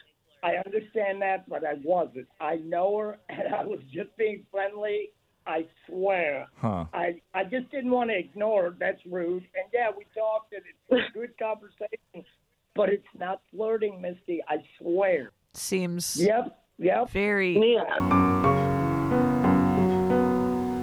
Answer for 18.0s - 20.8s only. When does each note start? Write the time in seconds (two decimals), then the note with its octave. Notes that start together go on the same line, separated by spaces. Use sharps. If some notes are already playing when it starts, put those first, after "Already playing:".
Already playing: F#2 E3 B3 C#6
18.11 F#2 D6
18.44 C#3 C#6
18.78 E3
19.11 B3
19.44 F#2
19.77 F#3
20.10 B3